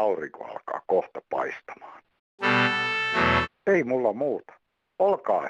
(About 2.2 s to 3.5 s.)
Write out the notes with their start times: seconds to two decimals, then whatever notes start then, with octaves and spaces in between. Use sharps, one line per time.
2.41 B2 G3 A4
3.13 E2 B2 F#3 A3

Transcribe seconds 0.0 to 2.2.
aurinko alkaa kohta paistamaan.